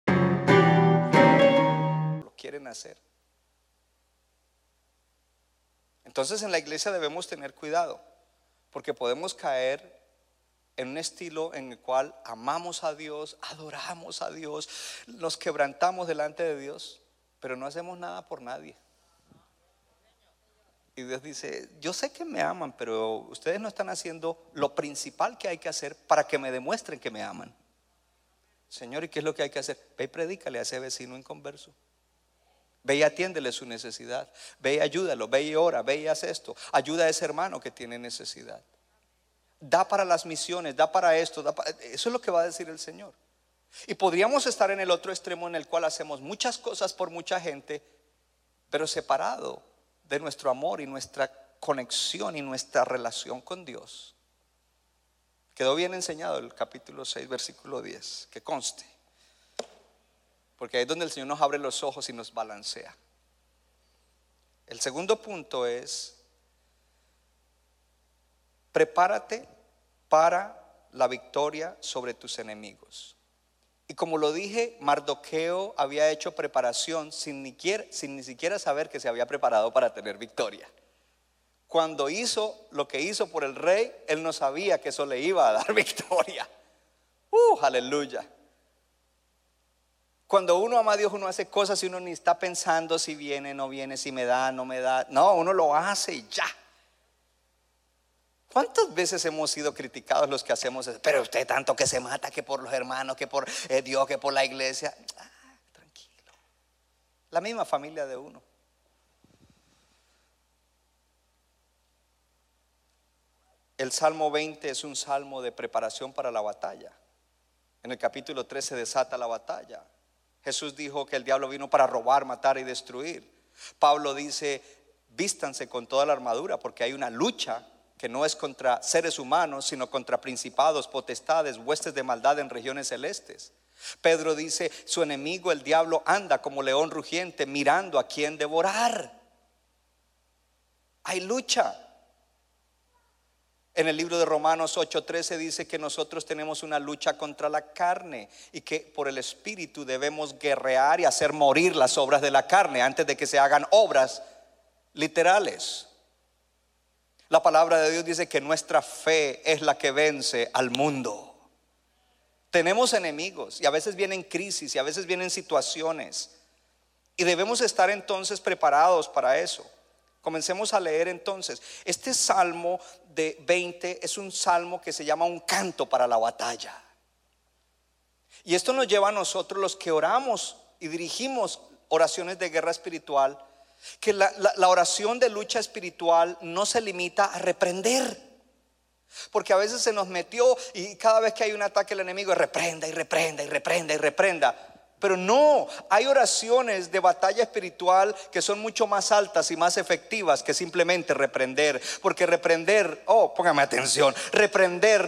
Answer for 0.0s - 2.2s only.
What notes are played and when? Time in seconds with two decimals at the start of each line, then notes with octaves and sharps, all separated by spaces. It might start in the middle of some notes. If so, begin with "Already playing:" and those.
0.08 F#2 C#3 F3
0.48 B2 E3 G3 D4 F#4 G4
1.13 D#3 E3 G3 A#3 C4 C#4
1.39 C#4 C#5
1.56 D#3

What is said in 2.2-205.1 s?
lo quieren hacer. Entonces en la iglesia debemos tener cuidado, porque podemos caer en un estilo en el cual amamos a Dios, adoramos a Dios, nos quebrantamos delante de Dios, pero no hacemos nada por nadie. Y Dios dice, yo sé que me aman, pero ustedes no están haciendo lo principal que hay que hacer para que me demuestren que me aman. Señor, ¿y qué es lo que hay que hacer? Ve y predícale a ese vecino inconverso. Ve y atiéndele su necesidad. Ve y ayúdalo, ve y ora, ve y haz esto. Ayuda a ese hermano que tiene necesidad. Da para las misiones, da para esto, eso es lo que va a decir el Señor. Y podríamos estar en el otro extremo en el cual hacemos muchas cosas por mucha gente, pero separado de nuestro amor y nuestra conexión y nuestra relación con Dios. Quedó bien enseñado el capítulo 6, versículo 10, que conste. Porque ahí es donde el Señor nos abre los ojos y nos balancea. El segundo punto es, prepárate para la victoria sobre tus enemigos. Y como lo dije, Mardoqueo había hecho preparación sin ni, siquiera saber que se había preparado para tener victoria. Cuando hizo lo que hizo por el rey, él no sabía que eso le iba a dar victoria. ¡Uh, aleluya! Cuando uno ama a Dios, uno hace cosas y uno ni está pensando si viene, no viene, si me da, no me da. No, uno lo hace y ya. ¿Cuántas veces hemos sido criticados los que hacemos eso? Pero usted tanto que se mata, que por los hermanos, que por eh, Dios, que por la iglesia. Ah, tranquilo. La misma familia de uno. El Salmo 20 es un salmo de preparación para la batalla. En el capítulo 13 desata la batalla. Jesús dijo que el diablo vino para robar, matar y destruir. Pablo dice, vístanse con toda la armadura porque hay una lucha que no es contra seres humanos, sino contra principados, potestades, huestes de maldad en regiones celestes. Pedro dice, su enemigo el diablo anda como león rugiente mirando a quien devorar. Hay lucha. En el libro de Romanos 8:13 dice que nosotros tenemos una lucha contra la carne y que por el Espíritu debemos guerrear y hacer morir las obras de la carne antes de que se hagan obras literales. La palabra de Dios dice que nuestra fe es la que vence al mundo. Tenemos enemigos y a veces vienen crisis y a veces vienen situaciones y debemos estar entonces preparados para eso. Comencemos a leer entonces. Este salmo de 20 es un salmo que se llama un canto para la batalla. Y esto nos lleva a nosotros los que oramos y dirigimos oraciones de guerra espiritual, que la, oración de lucha espiritual no se limita a reprender. Porque a veces se nos metió y cada vez que hay un ataque el enemigo reprenda y reprenda y reprenda y reprenda. Pero no, hay oraciones de batalla espiritual que son mucho más altas y más efectivas que simplemente reprender. Porque reprender, oh, póngame atención, reprender